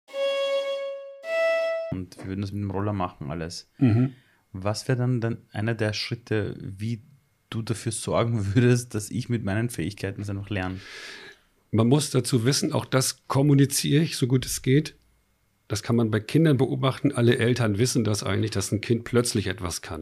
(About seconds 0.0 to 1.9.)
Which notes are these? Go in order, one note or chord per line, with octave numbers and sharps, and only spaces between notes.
C#5
E5